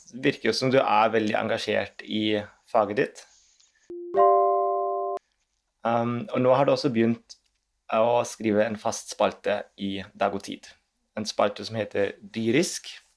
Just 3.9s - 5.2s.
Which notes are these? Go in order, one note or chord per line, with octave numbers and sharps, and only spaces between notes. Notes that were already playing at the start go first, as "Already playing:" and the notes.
Already playing: F4
G4 D5 F5 C6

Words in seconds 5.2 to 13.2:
Um, og nå har du også begynt å skrive en fast spalte i Dag og Tid. En spalte som heter Dyrisk